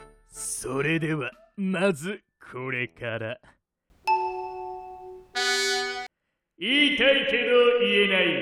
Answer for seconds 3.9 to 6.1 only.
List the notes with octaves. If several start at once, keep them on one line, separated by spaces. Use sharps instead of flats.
F#4 A5
B3 G4 F#5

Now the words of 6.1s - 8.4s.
言いたいけど言えな